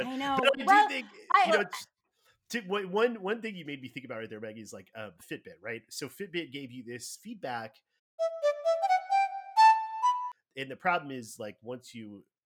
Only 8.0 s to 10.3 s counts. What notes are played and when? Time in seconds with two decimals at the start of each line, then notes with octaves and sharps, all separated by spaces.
8.19 E5
8.43 D5
8.65 E5
8.82 G5
8.88 F#5
9.11 G5
9.57 A5
10.03 B5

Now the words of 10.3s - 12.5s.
and the problem is like once you